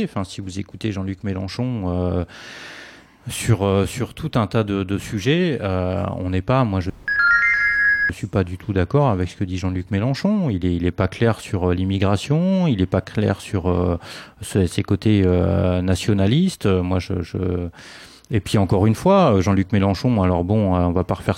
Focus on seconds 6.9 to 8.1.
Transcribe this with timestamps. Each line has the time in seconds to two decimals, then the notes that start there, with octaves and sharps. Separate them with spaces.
7.08 G#6
7.19 F6
7.31 A#6
7.42 C7
7.54 G#6